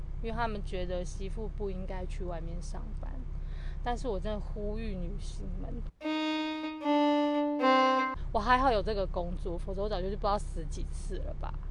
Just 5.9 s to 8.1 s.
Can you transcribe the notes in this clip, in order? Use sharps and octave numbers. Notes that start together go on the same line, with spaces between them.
D#4
D4
C4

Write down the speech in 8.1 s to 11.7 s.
我还好有这个工作，否则我早就不知道死几次了吧。